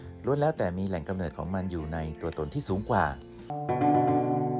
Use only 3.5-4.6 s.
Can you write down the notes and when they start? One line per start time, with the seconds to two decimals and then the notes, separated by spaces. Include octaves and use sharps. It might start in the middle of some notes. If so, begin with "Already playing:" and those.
Already playing: D3
3.69 B2
3.81 D3
3.95 B2
4.07 D3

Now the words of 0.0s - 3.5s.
ล้วนแล้วแต่มีแหล่งกำเนิดของมันอยู่ในตัวตนที่สูงกว่า